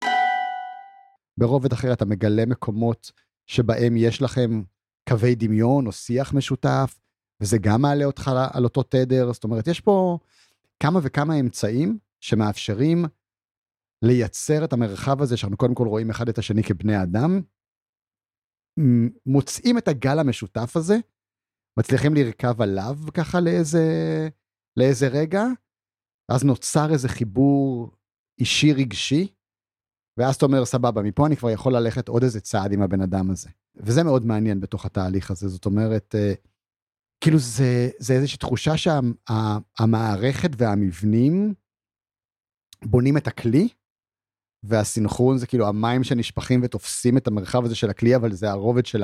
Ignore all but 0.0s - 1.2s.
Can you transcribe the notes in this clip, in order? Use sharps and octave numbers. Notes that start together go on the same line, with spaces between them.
F#5 G5 B5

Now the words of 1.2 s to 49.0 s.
ברובד אחר אתה מגלה מקומות שבהם יש לכם קווי דמיון או שיח משותף, וזה גם מעלה אותך על אותו תדר, זאת אומרת, יש פה כמה וכמה אמצעים שמאפשרים לייצר את המרחב הזה שאנחנו קודם כל רואים אחד את השני כבני אדם, מוצאים את הגל המשותף הזה, מצליחים לרכב עליו ככה לאיזה לאיזה רגע אז נוצר איזה חיבור אישי רגשי ואז אתה אומר סבבה מפה אני כבר יכול ללכת עוד איזה צעד עם הבן אדם הזה וזה מאוד מעניין בתוך התהליך הזה זאת אומרת אה, כאילו זה זה איזושהי תחושה שהמערכת שה, והמבנים בונים את הכלי והסינכרון זה כאילו המים שנשפכים ותופסים את המרחב הזה של הכלי אבל זה הרובד של